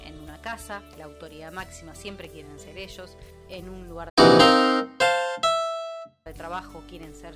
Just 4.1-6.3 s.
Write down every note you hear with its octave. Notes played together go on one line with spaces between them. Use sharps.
A#1 C3 E3 D#4 F#4 D6
C4 D#4 A#4 F5 A#5 C6
C5 F5 A5
E5